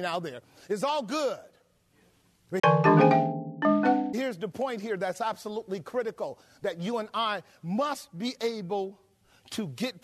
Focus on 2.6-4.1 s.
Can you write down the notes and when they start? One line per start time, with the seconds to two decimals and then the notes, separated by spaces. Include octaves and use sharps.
2.63 D3 E3 D5 G#5 C#6
2.84 D#3 E3 G#3 D4 G4 A5
2.97 A#3 C#4 G#4 C5 G5 G#5
3.11 E5 G5
3.62 G#3 D4
3.83 C4 D4 B4 F#5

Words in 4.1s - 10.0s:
here's the point here that's absolutely critical that you and I must be able to get